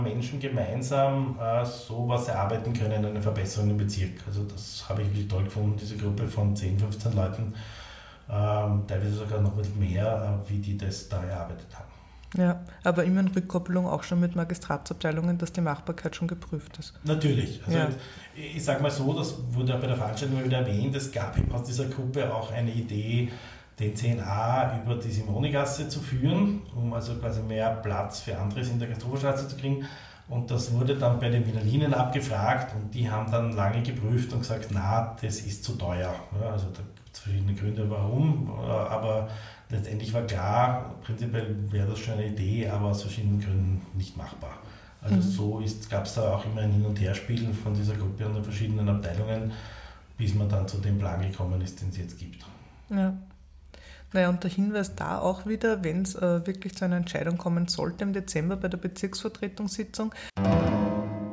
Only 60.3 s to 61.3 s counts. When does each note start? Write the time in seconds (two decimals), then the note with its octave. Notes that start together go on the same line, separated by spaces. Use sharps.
60.37 G2
60.45 A2
60.52 E2
60.60 F#2
60.67 G#2